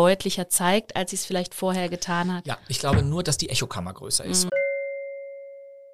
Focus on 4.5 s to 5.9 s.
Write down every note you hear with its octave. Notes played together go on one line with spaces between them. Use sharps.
C#5 C7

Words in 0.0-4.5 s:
deutlicher zeigt, als sie es vielleicht vorher getan hat. Ja, ich glaube nur, dass die Echokammer größer ist, mhm.